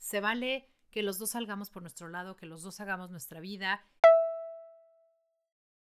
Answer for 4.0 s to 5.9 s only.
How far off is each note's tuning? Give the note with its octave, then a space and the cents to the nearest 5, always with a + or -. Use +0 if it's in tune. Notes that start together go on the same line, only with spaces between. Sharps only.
E5 +0